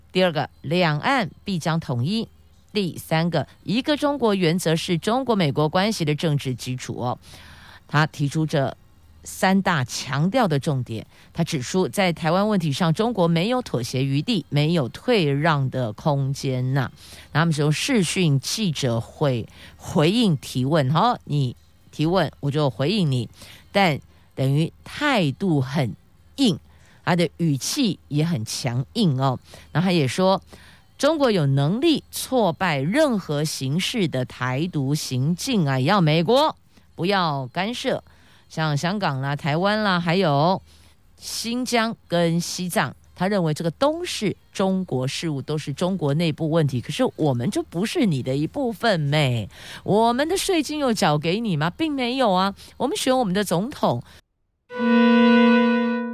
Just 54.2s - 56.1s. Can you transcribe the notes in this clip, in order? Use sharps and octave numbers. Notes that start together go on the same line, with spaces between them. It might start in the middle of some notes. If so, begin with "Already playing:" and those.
A#3 B4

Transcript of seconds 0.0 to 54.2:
第二个，两岸必将统一。第三个，一个中国原则是中国美国关系的政治基础哦。他提出这三大强调的重点。他指出，在台湾问题上，中国没有妥协余地，没有退让的空间呐。那他们说视讯记者会回应提问，哈，你提问我就回应你，但等于态度很硬，他的语气也很强硬哦。那他也说。中国有能力挫败任何形式的台独行径啊！要美国不要干涉，像香港啦、台湾啦，还有新疆跟西藏，他认为这个都是中国事务，都是中国内部问题。可是我们就不是你的一部分咩？我们的税金又缴给你吗？并没有啊！我们选我们的总统